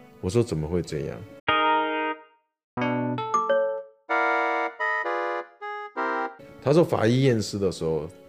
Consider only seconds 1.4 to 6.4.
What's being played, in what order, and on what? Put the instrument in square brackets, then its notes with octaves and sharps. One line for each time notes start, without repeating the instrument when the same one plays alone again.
[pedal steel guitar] D#4 G#4 A#4
[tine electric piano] B2 D4
A4
[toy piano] D6
C#5
[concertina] E4 A#4 D5 F5 F#5
A4 D#5 B5
F4 G#4 B4 D5
G#4
C4 E4 G4 A#4 C5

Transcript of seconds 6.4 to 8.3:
他说：“法医验尸的时候，